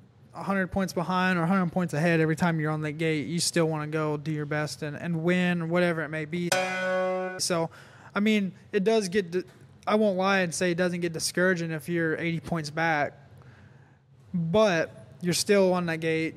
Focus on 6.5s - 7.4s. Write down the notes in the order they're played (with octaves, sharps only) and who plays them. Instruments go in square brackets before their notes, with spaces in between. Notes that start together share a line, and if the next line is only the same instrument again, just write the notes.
[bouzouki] F#3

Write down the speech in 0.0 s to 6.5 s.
100 points behind or 100 points ahead every time you're on that gate, you still want to go do your best and, and win, whatever it may be.